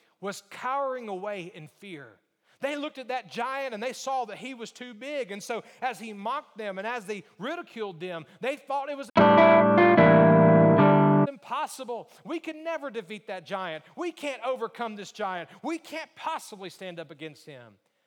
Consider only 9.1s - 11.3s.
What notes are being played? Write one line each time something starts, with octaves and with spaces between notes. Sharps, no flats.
A2 G3 D4 E4
E4
F4
A2 E3 G3 A#3 D4 E4
D3 G3 D4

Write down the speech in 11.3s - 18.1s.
impossible. We can never defeat that giant. We can't overcome this giant. We can't possibly stand up against him.